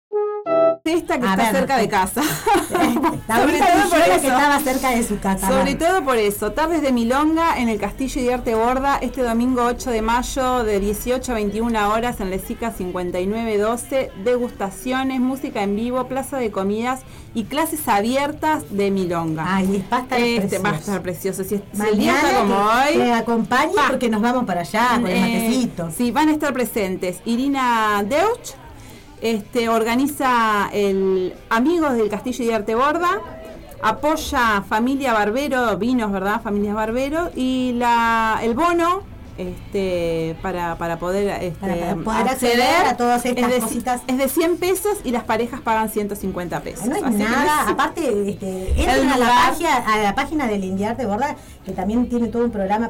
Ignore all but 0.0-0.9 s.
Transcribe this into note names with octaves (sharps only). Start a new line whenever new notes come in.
G#4
E2 B2 D#4 G4 E5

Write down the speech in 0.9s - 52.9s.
esta que está cerca de casa. Sobre todo por eso. que estaba cerca de su casa. Sobre todo por eso. Tardes de Milonga en el Castillo de Arte Borda este domingo 8 de mayo de 18 a 21 horas en Lesica 5912. Degustaciones, música en vivo, plaza de comidas y clases abiertas de Milonga. Ay, va a estar este, precioso. Va a estar precioso. Si, el día está como hoy. Que acompañe porque nos vamos para allá con el eh, matecito. Sí, van a estar presentes Irina Deutsch este, organiza el Amigos del Castillo de Arte Borda, apoya Familia Barbero, vinos, ¿verdad? Familias Barbero, y la, el bono este, para, para poder, este, acceder, a todas estas es cositas. Es de 100 pesos y las parejas pagan 150 pesos. No hay nada, aparte, este, entren a la, página, a la página del Indiarte Borda que también tiene todo un programa